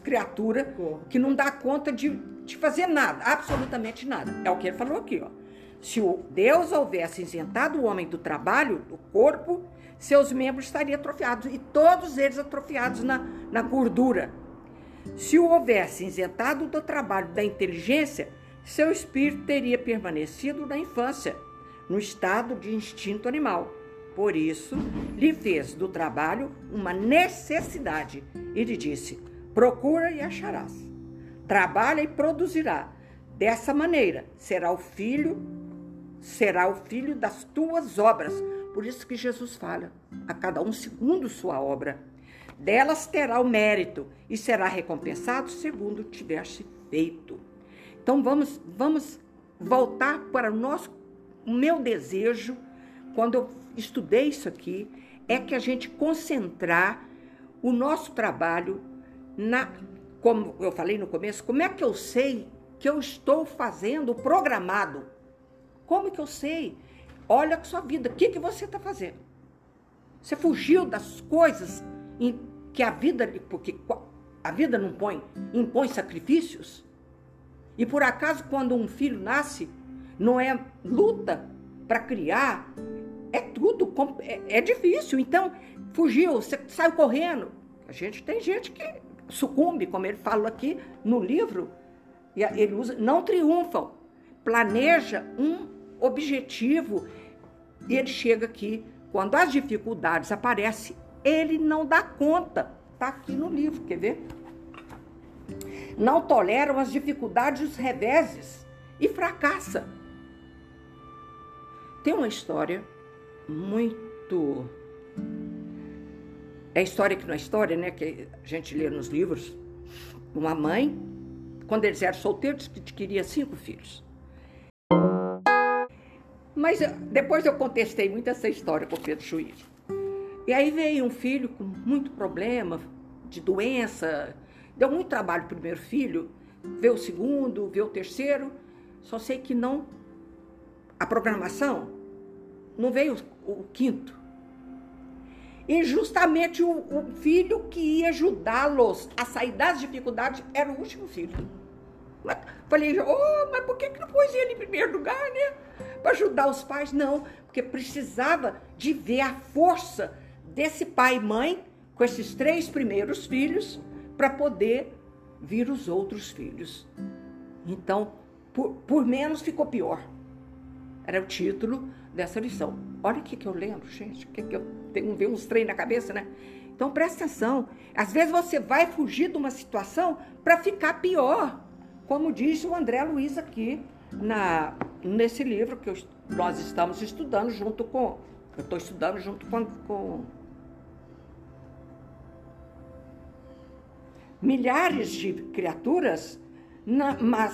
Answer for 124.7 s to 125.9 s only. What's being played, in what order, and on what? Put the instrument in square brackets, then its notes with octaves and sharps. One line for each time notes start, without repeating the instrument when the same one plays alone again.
[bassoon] F#2 [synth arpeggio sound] F3 D#4 C6
[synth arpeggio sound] F#3
[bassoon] B3 [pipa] G#4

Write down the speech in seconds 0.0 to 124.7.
criaturas que não dá conta de, de fazer nada, absolutamente nada. É o que ele falou aqui, ó. Se Deus houvesse isentado o homem do trabalho, do corpo, seus membros estariam atrofiados, e todos eles atrofiados na, na gordura. Se o houvesse isentado do trabalho da inteligência, seu espírito teria permanecido na infância, no estado de instinto animal. Por isso, lhe fez do trabalho uma necessidade e lhe disse: Procura e acharás. Trabalha e produzirá. Dessa maneira, será o filho, será o filho das tuas obras. Por isso que Jesus fala: a cada um segundo sua obra. Delas terá o mérito e será recompensado segundo tivesse feito. Então vamos, vamos voltar para o nosso, o meu desejo quando eu estudei isso aqui é que a gente concentrar o nosso trabalho na, como eu falei no começo, como é que eu sei que eu estou fazendo o programado? Como que eu sei? Olha a sua vida, o que, que você está fazendo? Você fugiu das coisas em que a vida, porque a vida não põe, impõe sacrifícios? E por acaso, quando um filho nasce, não é luta para criar, é tudo, é, é, difícil. Então, fugiu, você saiu correndo. A gente tem gente que sucumbe, como ele fala aqui no livro, ele usa, não triunfam, planeja um objetivo e ele chega aqui, quando as dificuldades aparecem, ele não dá conta. Está aqui no livro, quer ver? Não toleram as dificuldades os reveses e fracassa. Tem uma história muito. É história que não é história, né? Que a gente lê nos livros. Uma mãe, quando eles eram solteiros, que queria cinco filhos.